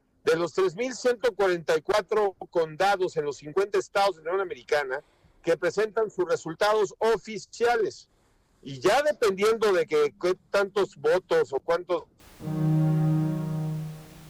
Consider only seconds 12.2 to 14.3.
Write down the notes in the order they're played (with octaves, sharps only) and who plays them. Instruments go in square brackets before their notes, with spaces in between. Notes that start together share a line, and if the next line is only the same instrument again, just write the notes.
[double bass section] D#3 F#3